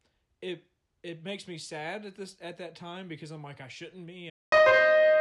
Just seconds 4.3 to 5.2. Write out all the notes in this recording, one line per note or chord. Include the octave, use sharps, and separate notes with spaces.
D#5
C5